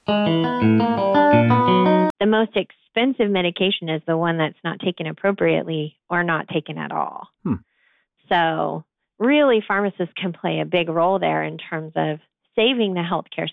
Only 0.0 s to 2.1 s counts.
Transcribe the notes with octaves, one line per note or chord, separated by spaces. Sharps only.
G#3
E3
B3
A2
A#3
G3
D4
A#2
B3
F#3
D#4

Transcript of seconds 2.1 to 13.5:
The most expensive medication is the one that's not taken appropriately or not taken at all. Hmm. So, really, pharmacists can play a big role there in terms of saving the healthcare